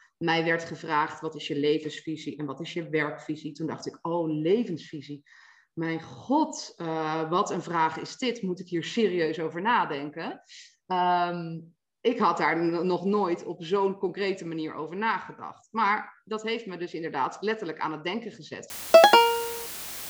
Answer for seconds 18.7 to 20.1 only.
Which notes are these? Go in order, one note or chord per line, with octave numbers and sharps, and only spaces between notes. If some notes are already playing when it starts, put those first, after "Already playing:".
E5
G#5
A#4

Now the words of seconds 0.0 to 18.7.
mij werd gevraagd, wat is je levensvisie en wat is je werkvisie? Toen dacht ik, oh, levensvisie. Mijn god, uh, wat een vraag is dit? Moet ik hier serieus over nadenken? Um, ik had daar nog nooit op zo'n concrete manier over nagedacht. Maar dat heeft me dus inderdaad letterlijk aan het denken gezet.